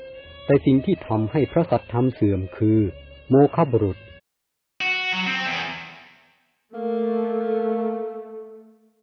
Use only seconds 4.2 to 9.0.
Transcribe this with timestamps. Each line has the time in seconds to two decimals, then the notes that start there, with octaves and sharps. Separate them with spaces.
4.81 F#4
5.13 F#3
5.27 C4
5.46 E2
6.74 A3 A#3